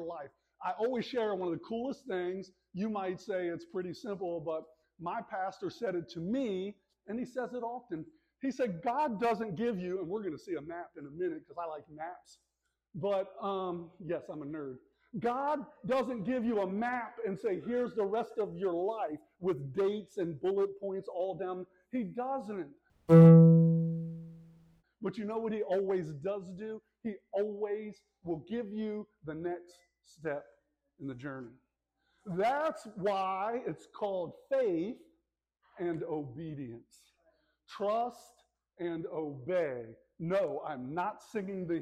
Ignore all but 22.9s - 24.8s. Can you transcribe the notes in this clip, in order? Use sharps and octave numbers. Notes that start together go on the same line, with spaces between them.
E3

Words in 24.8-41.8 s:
But you know what he always does do? He always will give you the next step in the journey. That's why it's called faith and obedience. Trust and obey. No, I'm not singing the